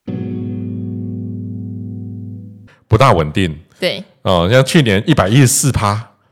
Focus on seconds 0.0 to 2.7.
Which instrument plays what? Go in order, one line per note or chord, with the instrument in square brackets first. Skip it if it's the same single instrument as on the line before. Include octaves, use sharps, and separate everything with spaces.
[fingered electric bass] G#2 B2 F#3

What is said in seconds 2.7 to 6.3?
不大稳定。对哦，像去年一百一十四趴，